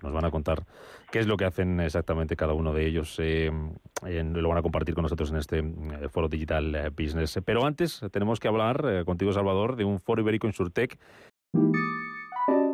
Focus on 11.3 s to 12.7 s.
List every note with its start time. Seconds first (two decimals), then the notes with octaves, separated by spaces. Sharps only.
11.54 E3 G#3 A#3 D#4 E4 G4
11.74 D6 D#6 A6 C#7
12.32 F#5 B5
12.48 C#4 F#4 G4 D5 D#5 A5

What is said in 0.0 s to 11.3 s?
Nos van a contar qué es lo que hacen exactamente cada uno de ellos. Eh, lo van a compartir con nosotros en este eh, foro digital eh, business. Pero antes tenemos que hablar contigo, Salvador, de un foro ibérico en Surtec